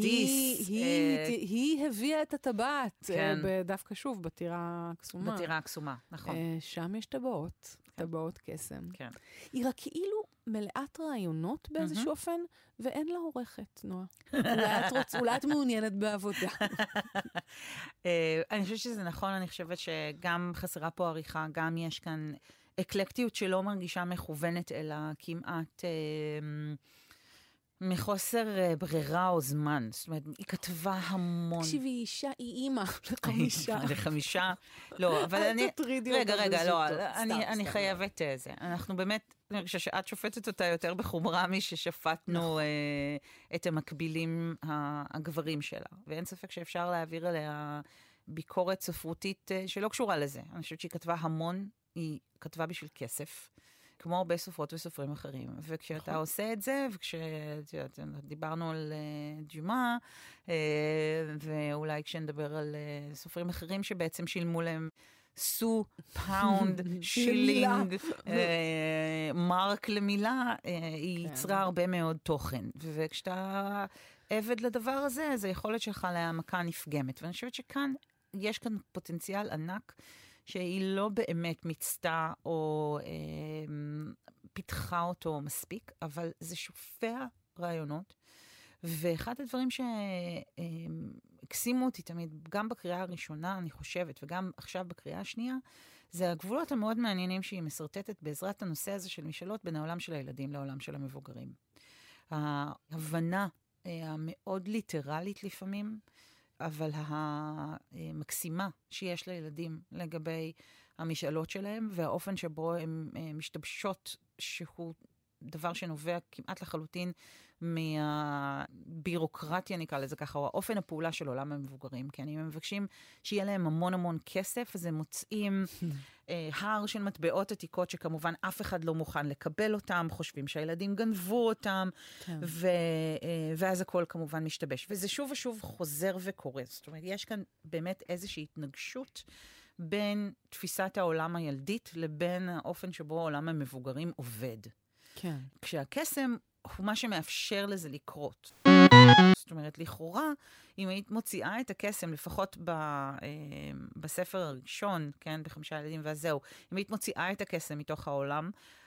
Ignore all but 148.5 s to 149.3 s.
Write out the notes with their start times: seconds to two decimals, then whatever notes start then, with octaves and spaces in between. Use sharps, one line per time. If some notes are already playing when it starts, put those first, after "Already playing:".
148.66 F#3 C#4
148.91 B2 B5
149.08 G#5
149.18 F#3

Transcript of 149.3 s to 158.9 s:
זאת אומרת, לכאורה, אם היית מוציאה את הקסם, לפחות ב, אה, בספר הראשון, כן, בחמישה ילדים וזהו, אם היית מוציאה את הקסם מתוך העולם,